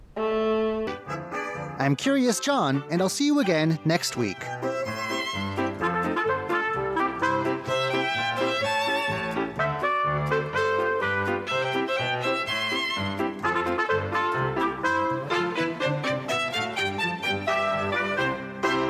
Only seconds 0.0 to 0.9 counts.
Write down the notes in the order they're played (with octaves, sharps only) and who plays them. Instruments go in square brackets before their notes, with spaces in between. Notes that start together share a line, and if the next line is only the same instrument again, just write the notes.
[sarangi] A3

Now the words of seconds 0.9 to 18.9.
I'm Curious John, and I'll see you again next week.